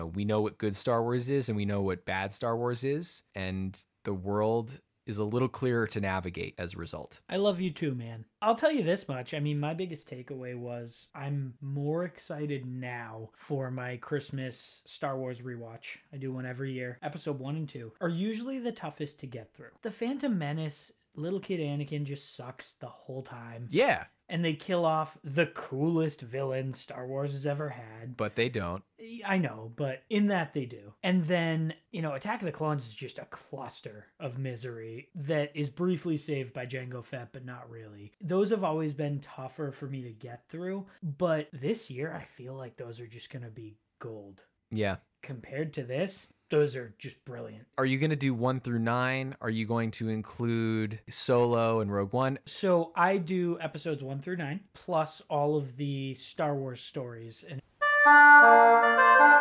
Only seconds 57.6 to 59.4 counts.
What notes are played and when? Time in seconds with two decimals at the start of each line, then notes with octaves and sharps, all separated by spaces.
57.82 D5
58.06 D4
58.42 A#3
58.82 D5
58.98 C5
59.19 D4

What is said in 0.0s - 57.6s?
know we know what good star wars is and we know what bad star wars is and the world is a little clearer to navigate as a result I love you too, man. I'll tell you this much. I mean, my biggest takeaway was I'm more excited now for my Christmas Star Wars rewatch. I do one every year. Episode 1 and 2 are usually the toughest to get through. The Phantom Menace, little kid Anakin just sucks the whole time. yeah And they kill off the coolest villain Star Wars has ever had. but they don't I know, but in that they do. And then, you know, Attack of the Clones is just a cluster of misery that is briefly saved by Jango Fett, but not really. Those have always been tougher for me to get through, but this year I feel like those are just going to be gold. yeah Compared to this, Those are just brilliant. Are you going to do one through nine? Are you going to include Solo and Rogue One? So I do episodes one through nine, plus all of the Star Wars stories, and